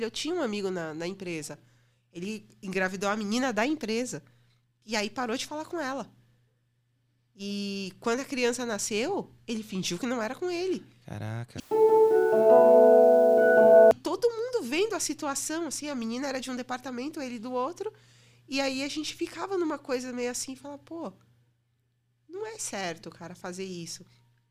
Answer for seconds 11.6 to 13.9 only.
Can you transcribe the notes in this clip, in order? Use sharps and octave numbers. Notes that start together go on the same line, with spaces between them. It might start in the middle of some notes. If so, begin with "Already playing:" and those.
A4
A4
F#4
A3
B3
F#5
A3